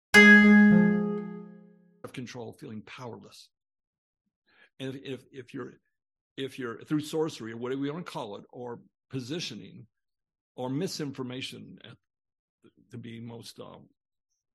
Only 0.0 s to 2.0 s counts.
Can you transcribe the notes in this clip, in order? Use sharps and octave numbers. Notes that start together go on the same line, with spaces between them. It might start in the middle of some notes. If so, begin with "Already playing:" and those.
G#3 G#4
G#3
F3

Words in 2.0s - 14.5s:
of control, feeling powerless. And if, if, if you're, if you're through sorcery or whatever you want to call it, or positioning or misinformation to be most um,